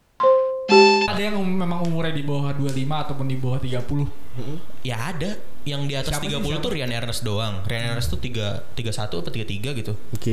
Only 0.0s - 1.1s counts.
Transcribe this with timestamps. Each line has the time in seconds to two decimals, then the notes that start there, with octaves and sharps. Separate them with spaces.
0.20 C5 C6
0.69 G#3 G4 A5